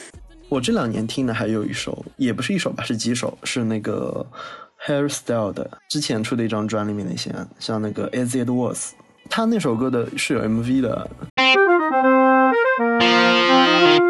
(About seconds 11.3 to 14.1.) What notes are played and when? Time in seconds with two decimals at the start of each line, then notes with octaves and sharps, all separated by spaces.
11.38 C4
11.55 G4 G5
11.67 F4 F5
11.79 D#4 D#5
11.91 C4 C5
12.04 C4 C5
12.52 A#4
12.65 C5
12.78 A#3 A#4
13.00 F3
13.48 C4 C5
13.64 D#4 D#5
13.73 G5
13.81 D#3 F4 F5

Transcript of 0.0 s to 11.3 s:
我这两年听的还有一首，也不是一首吧，是几首，是那个 Harry Styles 的之前出的一张专里面的一些，像那个 As It Was，他那首歌的是有 MV 的，